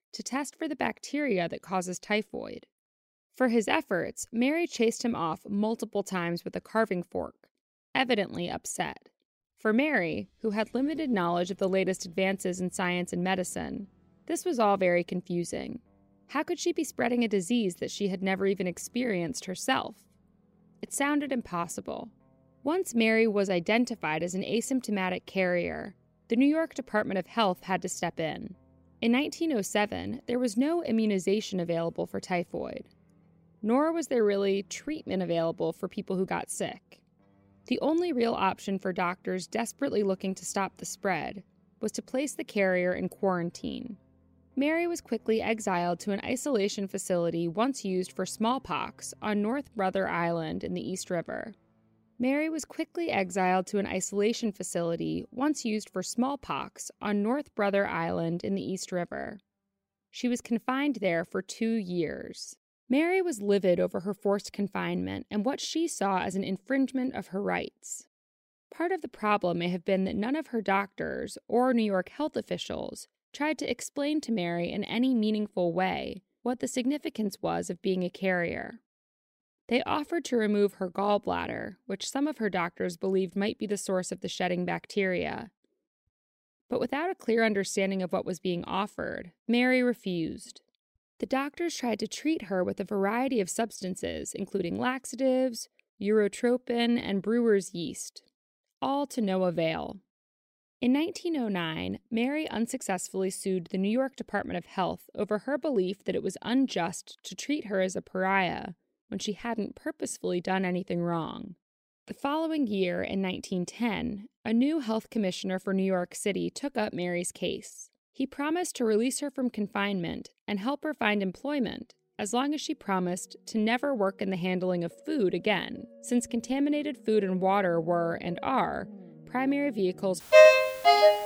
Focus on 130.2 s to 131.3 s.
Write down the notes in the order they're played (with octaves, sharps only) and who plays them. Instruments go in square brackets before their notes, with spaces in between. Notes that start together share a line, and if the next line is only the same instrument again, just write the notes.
[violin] C5 [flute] D#5
[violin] G#4 [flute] F5
[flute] D#5